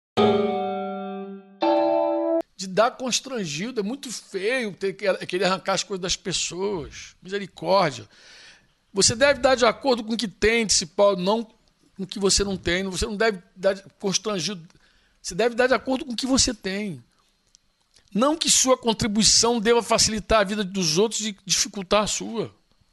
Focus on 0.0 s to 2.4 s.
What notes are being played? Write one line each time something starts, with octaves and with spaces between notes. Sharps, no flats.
A2 G3 G4 G#4 F#5
E4 D5 G5 A5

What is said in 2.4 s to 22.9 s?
de dar constrangido, é muito feio ter que querer arrancar as coisas das pessoas. Misericórdia. Você deve dar de acordo com o que tem, disse Paulo, não com o que você não tem. Você não deve dar constrangido. Você deve dar de acordo com o que você tem. Não que sua contribuição deva facilitar a vida dos outros e dificultar a sua,